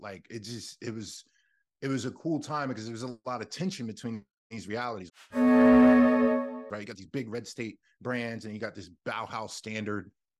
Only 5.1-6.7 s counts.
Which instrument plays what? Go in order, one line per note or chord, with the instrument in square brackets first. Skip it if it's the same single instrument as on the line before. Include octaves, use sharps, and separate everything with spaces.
[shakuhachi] B3 [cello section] A4 C#5 D#5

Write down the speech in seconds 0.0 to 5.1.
Like it just, it was, it was a cool time because there was a lot of tension between these realities,